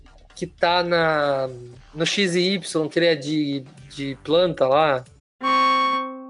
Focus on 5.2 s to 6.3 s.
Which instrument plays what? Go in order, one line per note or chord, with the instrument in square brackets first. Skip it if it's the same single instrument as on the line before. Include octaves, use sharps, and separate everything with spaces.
[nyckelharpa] C4 C#6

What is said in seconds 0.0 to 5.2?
que tá na, no X e Y, que ele é de, de planta lá,